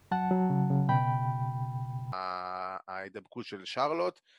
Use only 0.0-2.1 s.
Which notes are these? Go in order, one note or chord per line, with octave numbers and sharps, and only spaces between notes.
F#3 F#5 A5
F#3
C#3
C#3
B2 G5 B5